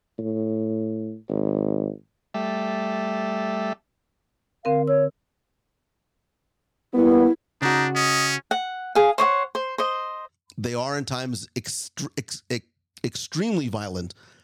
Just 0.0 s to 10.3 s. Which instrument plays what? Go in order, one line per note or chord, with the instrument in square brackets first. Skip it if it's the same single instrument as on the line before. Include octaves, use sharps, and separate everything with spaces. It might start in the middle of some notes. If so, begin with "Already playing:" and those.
[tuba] A2
G#1
[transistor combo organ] G3 A3 E5
[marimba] D3 C4 A#4 [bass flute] F5
[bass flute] C#5 [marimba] E6
[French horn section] G3 A#3 B3 [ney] E4
[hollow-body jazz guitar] C#3 F#4 [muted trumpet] D4 [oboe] D#4
[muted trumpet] C#4 [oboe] D#5
[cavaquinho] F#5
G#4 F5
C5 C#5 D#5 F#5
C5
C5 D#5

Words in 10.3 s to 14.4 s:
They are in times ex- ex- extremely violent,